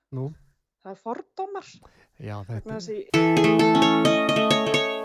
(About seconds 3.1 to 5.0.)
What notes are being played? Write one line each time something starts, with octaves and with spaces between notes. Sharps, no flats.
E3 A4
G#4
A3
A4
C#4
C#5
C#4 D#5
D#5
A3
C#5
A3
C#5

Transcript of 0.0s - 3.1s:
Nú? Það er fordómar. Já, þetta er...